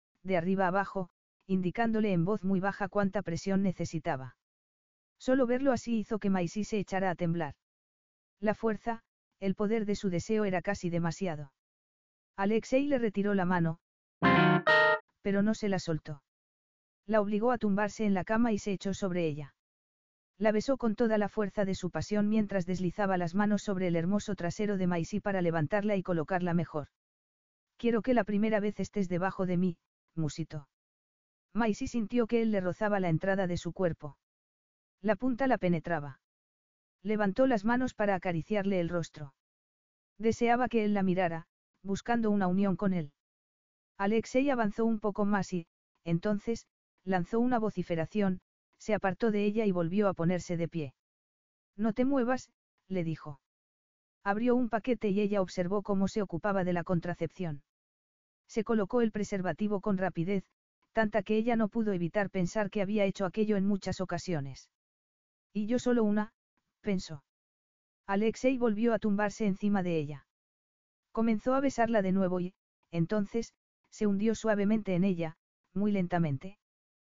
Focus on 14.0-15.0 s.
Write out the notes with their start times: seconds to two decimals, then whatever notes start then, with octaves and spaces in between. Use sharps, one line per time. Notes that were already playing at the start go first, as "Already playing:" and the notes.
14.22 F2 C#3 G3 C4 F4
14.36 D#3 F#3 F4
14.67 A4 A#4 D#5